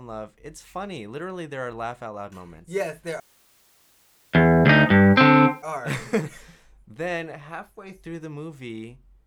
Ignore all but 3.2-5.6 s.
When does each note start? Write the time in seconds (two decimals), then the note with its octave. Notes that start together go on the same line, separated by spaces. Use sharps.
4.35 E2
4.66 D2 D#4
4.90 G2
5.17 D3 C4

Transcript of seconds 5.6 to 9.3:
are. then halfway through the movie,